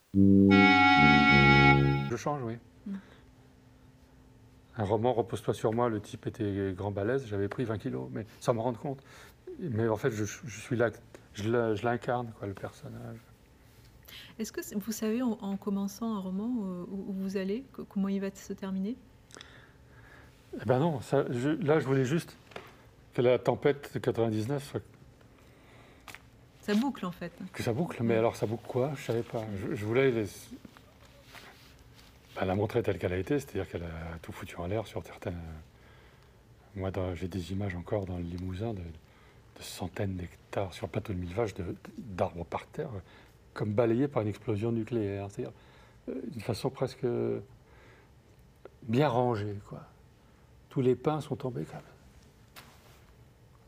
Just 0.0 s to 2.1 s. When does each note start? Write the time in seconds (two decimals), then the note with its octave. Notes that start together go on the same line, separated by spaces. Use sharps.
0.15 G2
0.50 C#4 F#5
0.96 D2
1.30 C#2